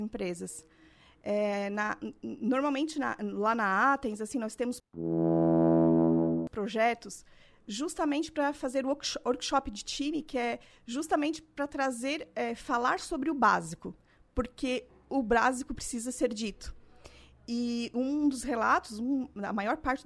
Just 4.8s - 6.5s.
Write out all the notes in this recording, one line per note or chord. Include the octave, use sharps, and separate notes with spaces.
E2